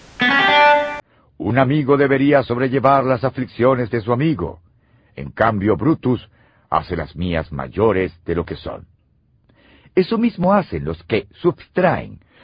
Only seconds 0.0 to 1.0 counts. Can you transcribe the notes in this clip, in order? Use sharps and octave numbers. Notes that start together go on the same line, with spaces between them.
B3
C#4
G4
D4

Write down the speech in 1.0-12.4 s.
Un amigo debería sobrellevar las aflicciones de su amigo. En cambio, Brutus hace las mías mayores de lo que son. Eso mismo hacen los que subtraen,